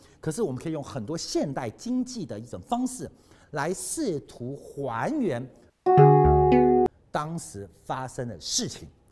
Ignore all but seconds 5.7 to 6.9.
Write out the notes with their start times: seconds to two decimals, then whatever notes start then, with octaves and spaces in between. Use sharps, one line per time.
5.86 F#4
5.97 D3 G#4
6.25 D2
6.52 B3